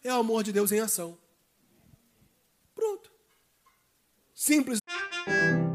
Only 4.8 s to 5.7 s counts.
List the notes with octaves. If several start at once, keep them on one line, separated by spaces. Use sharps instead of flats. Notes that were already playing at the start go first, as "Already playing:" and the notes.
F4
G4
F4
G3 E4
E3
C3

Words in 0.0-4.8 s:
é o amor de Deus em ação. Pronto. Simples,